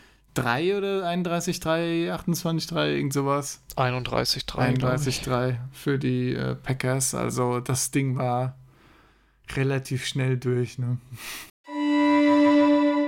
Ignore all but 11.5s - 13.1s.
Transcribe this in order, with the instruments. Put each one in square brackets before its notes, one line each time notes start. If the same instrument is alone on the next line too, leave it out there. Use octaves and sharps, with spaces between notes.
[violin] D4 B5